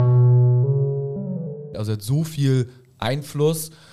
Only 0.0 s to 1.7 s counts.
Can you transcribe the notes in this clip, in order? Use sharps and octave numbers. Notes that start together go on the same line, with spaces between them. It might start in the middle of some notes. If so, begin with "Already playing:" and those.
Already playing: B2
C#3
G3
F#3
E3
D3